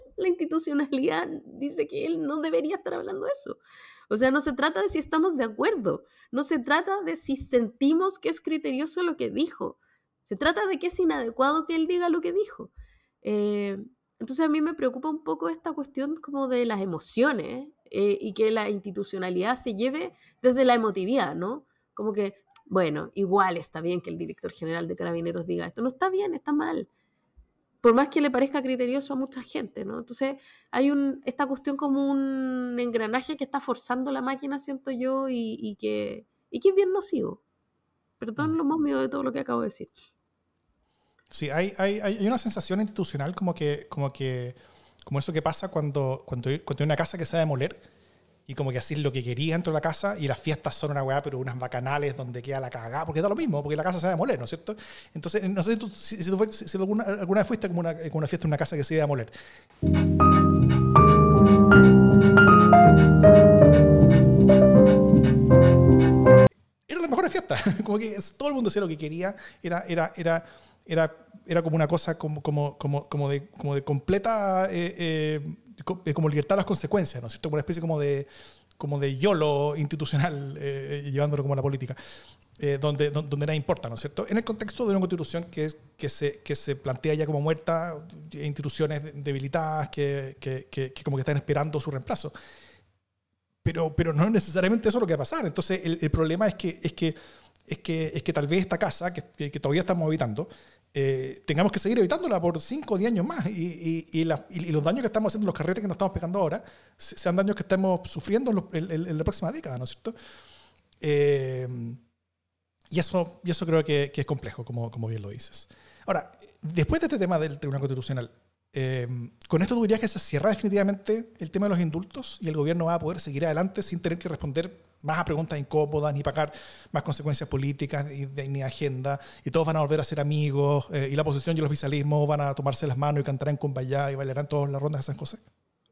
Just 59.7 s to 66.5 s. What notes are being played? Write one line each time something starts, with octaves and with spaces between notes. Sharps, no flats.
F2 D#3 G3
F2 D#3 G3 D#6
C2 C3 G3
D#2 D3 G#3 D6
G#2 G3
C2 C3 G3 F6
G#2 D#3 G3
F6
G#2 F3 G#3 D#6
F5
D#2 D#3 G3
G2 D#3 G#3 D#5
D#2 D3 G3 D5
C2 C3 D#3 G3
C2 C3 G3
D5
D5
D2 D3 G3 C5
D2 C3 G3
F2 C3 F3 C5
C2 C3 G3
B2 G3 C5